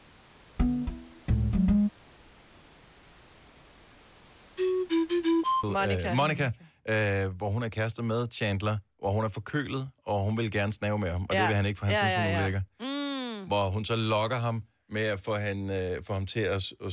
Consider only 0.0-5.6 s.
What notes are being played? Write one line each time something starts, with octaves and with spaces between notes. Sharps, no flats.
D3 B3
E4
C#2 A2
F#3 G#3
G#3
F#4
E4
F4
E4
C6